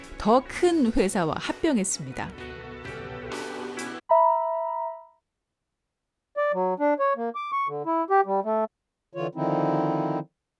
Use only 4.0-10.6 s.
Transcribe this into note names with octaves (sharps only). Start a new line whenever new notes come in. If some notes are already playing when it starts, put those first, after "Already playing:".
E5 A#5 B5
D5
F#3
D4
C#5
A#3
D6
C#6
D3
E4
G4
G3
A3
D3 E3 F4 C#5
D3 D#3 F3 C4 D#4 E4